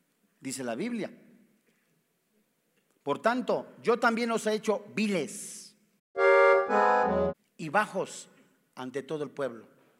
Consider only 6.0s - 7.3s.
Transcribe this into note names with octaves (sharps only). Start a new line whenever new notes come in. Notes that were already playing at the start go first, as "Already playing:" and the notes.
G4 A#4 C#5 F5
G#3 B3 C4 A4 B4 G#5
E2 F#3 G#3